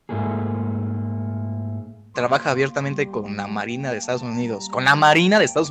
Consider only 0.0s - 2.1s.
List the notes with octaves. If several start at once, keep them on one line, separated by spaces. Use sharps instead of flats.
G#2 A3 A#3 G#4